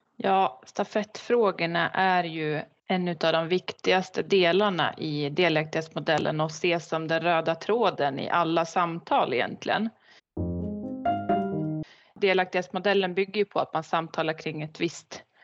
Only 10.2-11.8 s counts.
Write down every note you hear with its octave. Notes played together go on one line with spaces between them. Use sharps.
F2
G#3
C4
G#2 F5
G3 F5
D#3